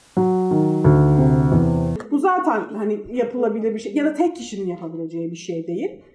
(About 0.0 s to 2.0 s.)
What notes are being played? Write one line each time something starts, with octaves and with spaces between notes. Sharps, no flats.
F#3
D#3
D2
C3
E2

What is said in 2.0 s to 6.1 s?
bu zaten hani yapılabilir bir şey ya da tek kişinin yapabileceği bir şey değil.